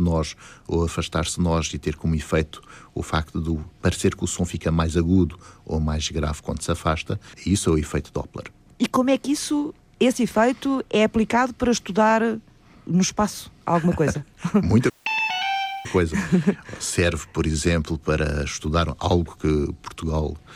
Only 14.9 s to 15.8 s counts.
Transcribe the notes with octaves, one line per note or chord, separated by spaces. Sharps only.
A5
A5
F#5
G5